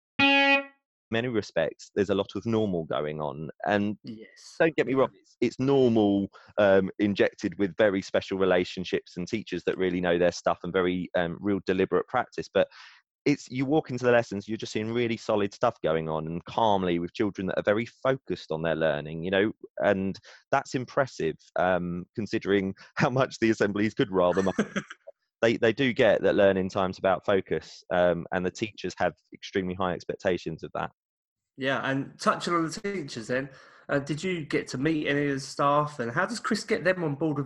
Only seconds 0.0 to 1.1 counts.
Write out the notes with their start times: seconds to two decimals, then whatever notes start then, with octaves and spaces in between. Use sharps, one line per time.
0.20 C#4